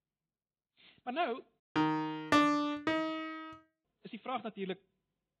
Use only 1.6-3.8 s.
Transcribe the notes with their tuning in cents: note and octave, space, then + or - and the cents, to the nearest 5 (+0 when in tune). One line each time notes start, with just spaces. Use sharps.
D#3 -5
D4 +0
D#4 +35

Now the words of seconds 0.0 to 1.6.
Maar nou